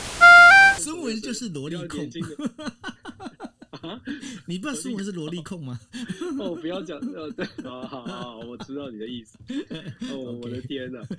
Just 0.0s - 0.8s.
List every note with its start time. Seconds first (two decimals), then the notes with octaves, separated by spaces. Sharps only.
0.21 F5
0.51 G5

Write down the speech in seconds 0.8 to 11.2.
孙文就是萝莉控。啊，你不知道孙文是萝莉控吗？哦，不要讲，呃，对，好好好，我知道你的意思。哦， 我的天哪！